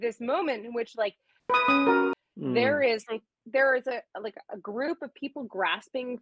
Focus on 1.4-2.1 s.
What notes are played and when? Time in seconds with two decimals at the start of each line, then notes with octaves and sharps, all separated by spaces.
1.50 B4 D#6
1.68 C#4 D#6
1.87 F#4 A#4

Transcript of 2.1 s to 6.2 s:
mm. there is like there is a like a group of people grasping